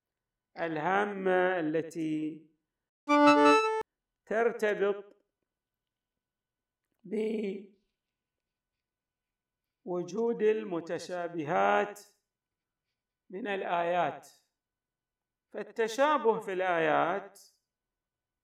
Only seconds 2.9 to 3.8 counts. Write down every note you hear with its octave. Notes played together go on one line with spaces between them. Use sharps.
D4 D6
E6
A4
E6
A4